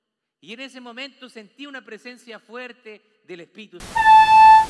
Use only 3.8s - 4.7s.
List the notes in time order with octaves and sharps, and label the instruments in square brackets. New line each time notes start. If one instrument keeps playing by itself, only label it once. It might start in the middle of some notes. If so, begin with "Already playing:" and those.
[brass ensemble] A5